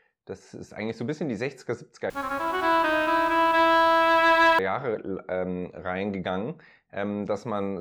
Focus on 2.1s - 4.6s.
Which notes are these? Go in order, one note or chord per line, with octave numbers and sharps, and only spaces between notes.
C#4
C4
C#4
E4
F#4
E4
D#4
E4
E4
E4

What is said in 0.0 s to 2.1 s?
Das ist eigentlich so ein bisschen die 60er, 70er